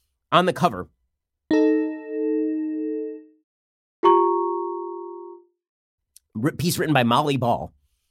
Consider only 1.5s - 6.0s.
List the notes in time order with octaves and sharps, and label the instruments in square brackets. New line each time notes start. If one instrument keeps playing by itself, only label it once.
[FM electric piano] D#4 A4
[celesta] F4 G4 A#5 C#6